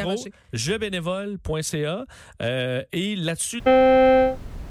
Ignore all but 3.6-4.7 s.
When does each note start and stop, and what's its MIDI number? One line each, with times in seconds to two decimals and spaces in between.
3.67 4.29 60